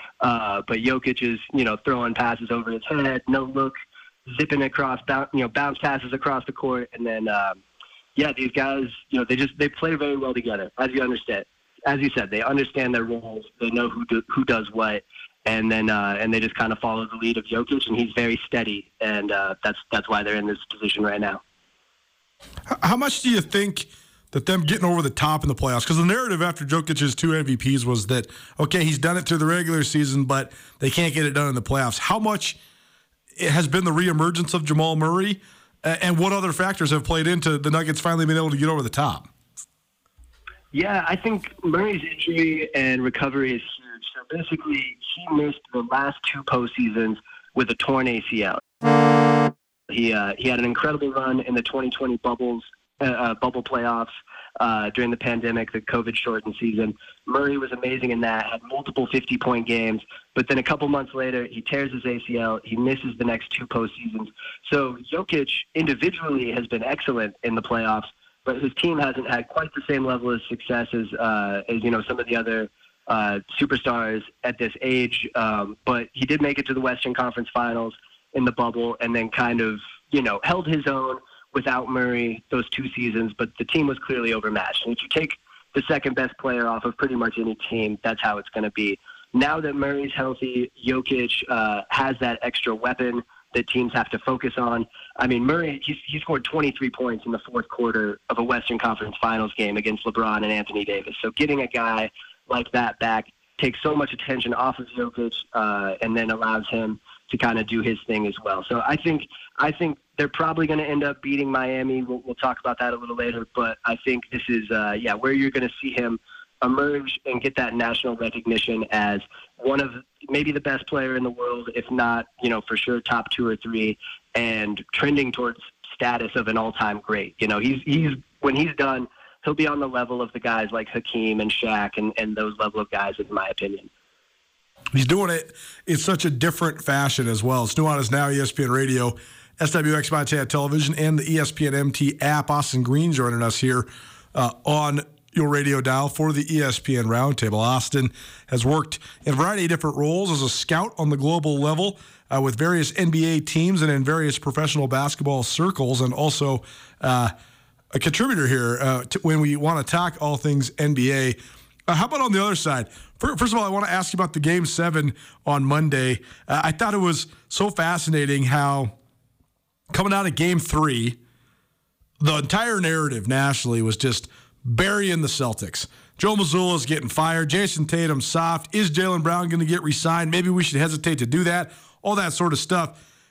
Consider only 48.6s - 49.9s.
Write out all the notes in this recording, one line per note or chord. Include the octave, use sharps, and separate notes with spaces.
D3 A#3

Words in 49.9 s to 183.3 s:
He uh, he had an incredible run in the 2020 bubbles uh, uh, bubble playoffs uh, during the pandemic, the COVID shortened season. Murray was amazing in that, had multiple 50 point games, but then a couple months later, he tears his ACL. He misses the next two postseasons. So Jokic individually has been excellent in the playoffs, but his team hasn't had quite the same level of success as, uh, as you know, some of the other uh, superstars at this age. Um, but he did make it to the Western Conference Finals in the bubble and then kind of you know, held his own without Murray those two seasons, but the team was clearly overmatched. And if you take the second best player off of pretty much any team, that's how it's going to be. Now that Murray's healthy, Jokic uh, has that extra weapon that teams have to focus on. I mean, Murray, he, he scored 23 points in the fourth quarter of a Western Conference Finals game against LeBron and Anthony Davis. So getting a guy like that back takes so much attention off of Jokic uh, and then allows him to kind of do his thing as well. So I think I think they're probably going to end up beating Miami. We'll, we'll talk about that a little later, but I think this is uh, yeah where you're going to see him emerge and get that national recognition as one of maybe the best player in the world, if not, you know, for sure top two or three, and trending towards status of an all-time great. You know, he's he's when he's done, he'll be on the level of the guys like Hakeem and Shaq and, and those level of guys, in my opinion. He's doing it in such a different fashion as well. It's Nuanez Now, ESPN Radio, SWX Montana Television, and the ESPN MT app. Austin Green joining us here uh, on your radio dial for the ESPN Roundtable. Austin has worked in a variety of different roles as a scout on the global level uh, with various NBA teams and in various professional basketball circles, and also uh, a contributor here uh, to, when we want to talk all things NBA. Uh, how about on the other side? First of all, I want to ask you about the game seven on Monday. Uh, I thought it was so fascinating how coming out of game three, the entire narrative nationally was just burying the Celtics. Joe Mazzulla is getting fired. Jayson Tatum soft. Is Jaylen Brown going to get re-signed? Maybe we should hesitate to do that. All that sort of stuff.